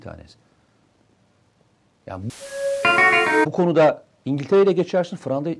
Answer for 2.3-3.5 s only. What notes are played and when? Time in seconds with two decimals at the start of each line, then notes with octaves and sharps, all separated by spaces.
2.41 C#5
2.84 F4 A4
2.98 F#4
3.13 F4
3.27 D#4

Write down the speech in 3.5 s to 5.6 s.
bu konuda İngiltere'yi de geçersin, Fransa-